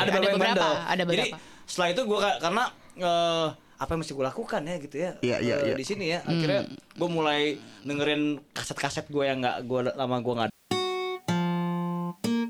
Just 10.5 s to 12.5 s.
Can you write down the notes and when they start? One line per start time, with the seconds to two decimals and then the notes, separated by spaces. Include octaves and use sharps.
10.71 F#4
11.28 F3
12.24 A#3